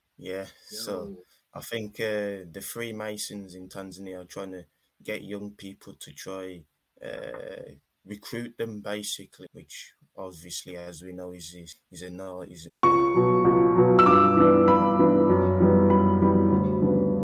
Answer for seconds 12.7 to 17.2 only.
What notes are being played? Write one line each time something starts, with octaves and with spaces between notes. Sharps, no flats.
C#2 C#6
B2 F#3
C#2
B2 F#3
E6
G2 D6
E3 B3 D4
G2 B5
E3 B3 D4
F#2
E3 G3 B3
F#2 B5
E3 G3 B3
D2
C#3 G3 B3 D4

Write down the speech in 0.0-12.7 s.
Yeah, Yo. so I think uh, the Freemasons in Tanzania are trying to get young people to try uh, recruit them basically, which obviously, as we know, is is, is a no is,